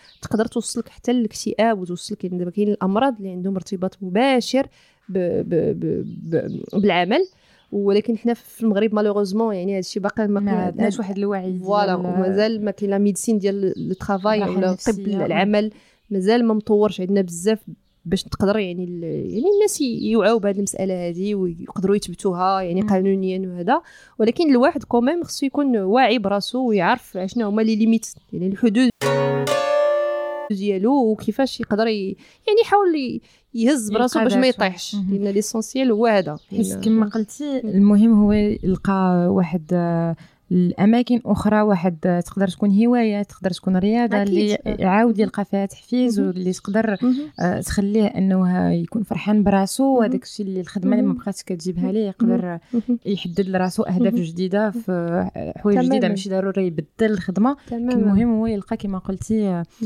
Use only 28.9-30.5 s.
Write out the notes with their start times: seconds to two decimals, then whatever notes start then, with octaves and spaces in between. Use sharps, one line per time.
29.01 C#3 B3 A#4 C#5
29.47 D4 F4 C#5